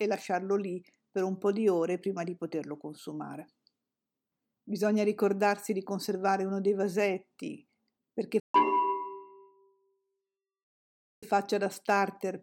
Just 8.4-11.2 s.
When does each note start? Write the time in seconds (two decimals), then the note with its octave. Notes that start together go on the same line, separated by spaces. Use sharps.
8.54 G4 B5